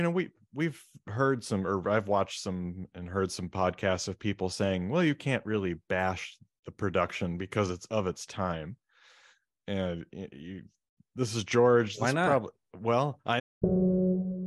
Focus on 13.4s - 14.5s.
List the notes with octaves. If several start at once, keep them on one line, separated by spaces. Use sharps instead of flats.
F#3